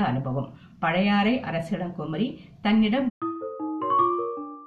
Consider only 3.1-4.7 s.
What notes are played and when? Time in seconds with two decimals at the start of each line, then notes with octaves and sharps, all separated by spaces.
3.22 E4 D#6
3.41 A4 C5
3.60 D#4
3.79 F#4 A#4 C#5 C6
3.90 C#6
3.99 F4 D6
4.18 A#4 C#5
4.37 D4